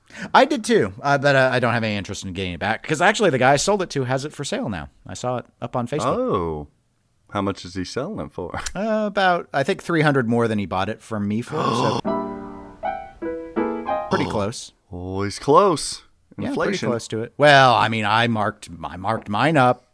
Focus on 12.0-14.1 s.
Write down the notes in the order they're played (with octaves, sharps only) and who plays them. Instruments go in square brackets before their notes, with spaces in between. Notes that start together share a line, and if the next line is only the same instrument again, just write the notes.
[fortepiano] A#1 G3 D4 E5 B5
E5 F#5 G5
E4 B4
A#3 E4 G#4 A4 B4
D#5 F5 G5 G#5 C6